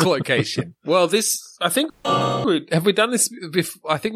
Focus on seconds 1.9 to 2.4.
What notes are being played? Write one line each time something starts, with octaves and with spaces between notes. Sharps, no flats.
C2 B2 G3 A#3 C#4 D4
D#4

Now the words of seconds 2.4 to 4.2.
we have we done this. Before, I think